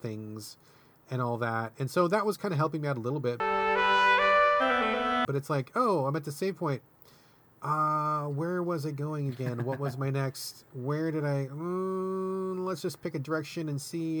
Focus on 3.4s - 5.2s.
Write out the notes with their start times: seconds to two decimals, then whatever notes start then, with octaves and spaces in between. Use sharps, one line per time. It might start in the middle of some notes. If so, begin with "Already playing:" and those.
Already playing: G3 A4
3.76 B4
4.19 D5
4.60 C4 E5
4.71 B3
4.82 A3
4.94 B3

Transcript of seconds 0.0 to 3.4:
things and all that, and so that was kind of helping me out a little bit.